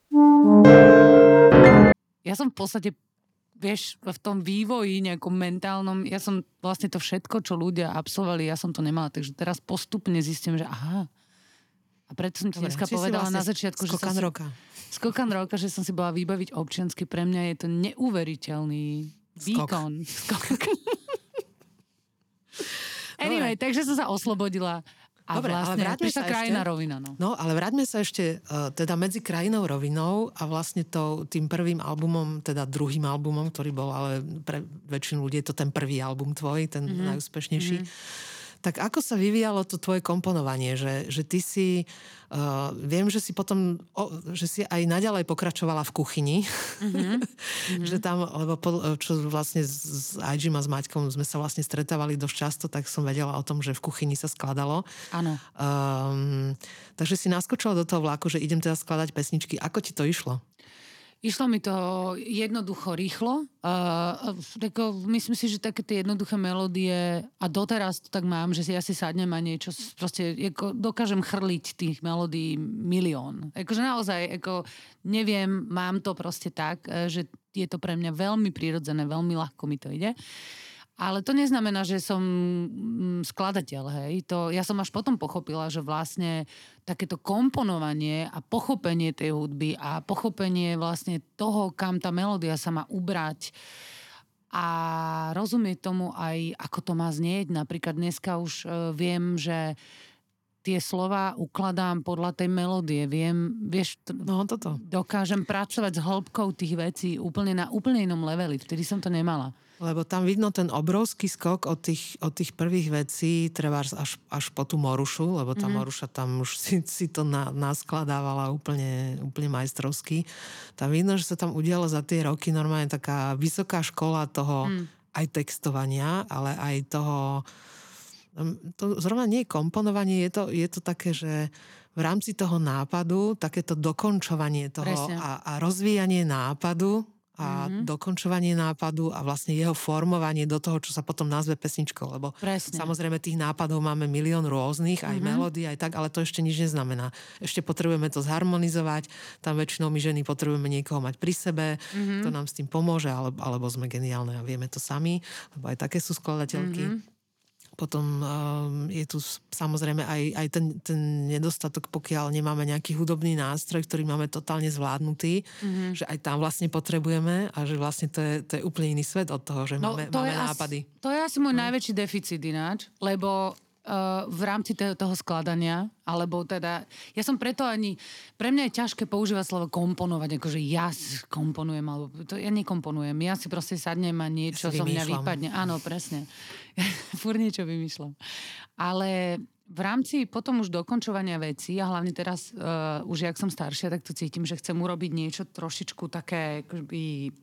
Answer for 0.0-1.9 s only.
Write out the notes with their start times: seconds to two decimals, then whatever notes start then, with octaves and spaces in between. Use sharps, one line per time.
0.12 D4
0.42 G#3
0.65 D3 A#4 C5 E5
1.52 E1 C2 B2 D3 C5
1.64 G#3 A6 C7